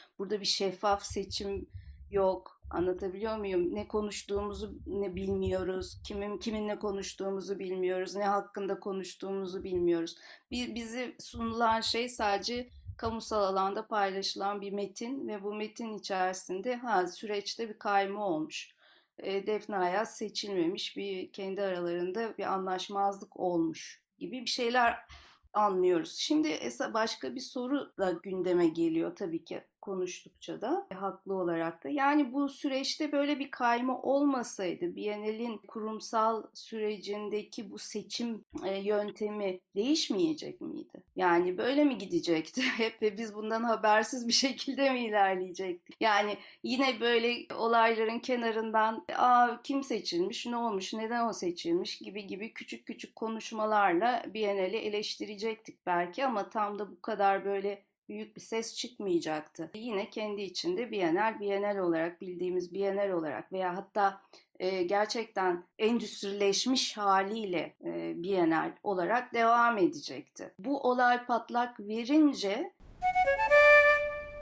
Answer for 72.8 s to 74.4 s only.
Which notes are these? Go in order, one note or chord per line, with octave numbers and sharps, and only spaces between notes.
F#5
F#5
C#5
A5
D5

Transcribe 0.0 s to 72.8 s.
burada bir şeffaf seçim yok. Anlatabiliyor muyum? Ne konuştuğumuzu ne bilmiyoruz kimin kiminle konuştuğumuzu bilmiyoruz ne hakkında konuştuğumuzu bilmiyoruz. Bir, bize sunulan şey sadece kamusal alanda paylaşılan bir metin ve bu metin içerisinde ha süreçte bir kayma olmuş. E, seçilmemiş bir kendi aralarında bir anlaşmazlık olmuş gibi bir şeyler anlıyoruz. Şimdi esa başka bir soru da gündeme geliyor tabii ki konuştukça da haklı olarak da. Yani bu süreçte böyle bir kayma olmasaydı Biennale'in kurumsal sürecindeki bu seçim e, yöntemi değişmeyecek miydi? Yani böyle mi gidecekti? Hep ve biz bundan habersiz bir şekilde mi ilerleyecektik? Yani yine böyle olayların kenarından Aa, kim seçilmiş, ne olmuş, neden o seçilmiş gibi gibi küçük küçük konuşmalarla Biennale'i eleştirecektik belki ama tam da bu kadar böyle büyük bir ses çıkmayacaktı. Yine kendi içinde Bienal, Bienal olarak bildiğimiz Bienal olarak veya hatta e, gerçekten endüstrileşmiş haliyle e, Bienal olarak devam edecekti. Bu olay patlak verince